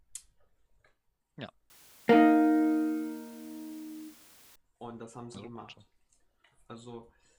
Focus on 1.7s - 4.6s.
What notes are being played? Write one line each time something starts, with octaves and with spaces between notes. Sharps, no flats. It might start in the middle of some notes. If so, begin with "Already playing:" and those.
A#3 D#4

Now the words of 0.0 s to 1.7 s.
Ja.